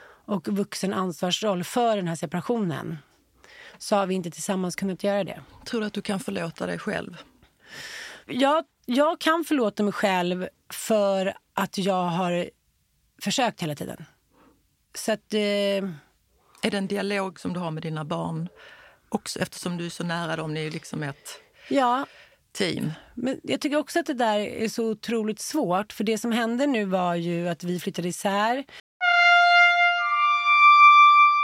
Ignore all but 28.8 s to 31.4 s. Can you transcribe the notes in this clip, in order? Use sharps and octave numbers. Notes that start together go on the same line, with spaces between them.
F5
D6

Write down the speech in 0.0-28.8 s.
och vuxen ansvarsroll för den här separationen. Så har vi inte tillsammans kunnat göra det. Tror du att du kan förlåta dig själv? Jag, jag kan förlåta mig själv för att jag har försökt hela tiden. Så att... Eh... Är det en dialog som du har med dina barn också eftersom du är så nära dem? Ni är liksom ett... Ja, team. Men jag tycker också att det där är så otroligt svårt. För det som hände nu var ju att vi flyttade isär.